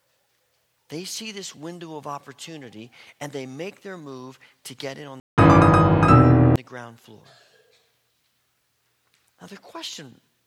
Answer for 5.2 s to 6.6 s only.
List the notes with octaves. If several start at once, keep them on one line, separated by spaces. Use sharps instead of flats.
G#1 F#2 C#3 E3 D#6
D6
D#6
D#6
D#6
E1 E2 C3 D#3 E6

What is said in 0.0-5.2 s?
They see this window of opportunity and they make their move to get in on